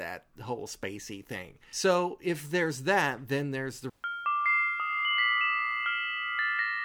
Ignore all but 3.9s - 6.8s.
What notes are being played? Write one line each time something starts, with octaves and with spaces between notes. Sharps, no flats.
F6
D6
C7
D#6
F#7
B6
E7
F6
A6
A#6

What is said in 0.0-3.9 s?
that whole spacey thing. So if there's that, then there's the